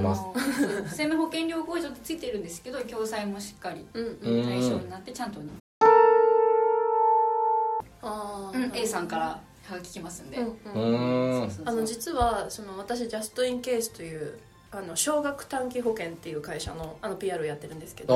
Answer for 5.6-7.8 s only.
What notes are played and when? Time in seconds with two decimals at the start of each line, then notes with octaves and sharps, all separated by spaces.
5.81 A4 A#4